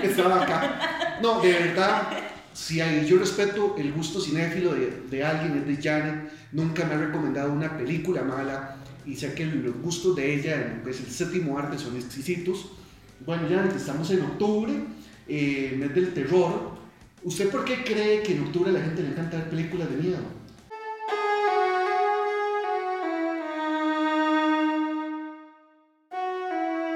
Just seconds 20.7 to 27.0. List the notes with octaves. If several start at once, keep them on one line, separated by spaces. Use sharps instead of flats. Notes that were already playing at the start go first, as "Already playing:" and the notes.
Already playing: A4
G#4
F#4
G#4
G#4
F#4
E4
D#4
F#4
E4